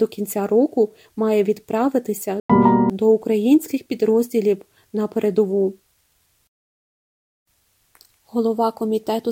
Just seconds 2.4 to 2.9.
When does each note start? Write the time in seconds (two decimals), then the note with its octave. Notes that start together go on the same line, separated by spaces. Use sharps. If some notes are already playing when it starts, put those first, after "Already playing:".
2.50 B2 G3 A#3 B5
2.65 A#5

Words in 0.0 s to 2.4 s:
до кінця року має відправитися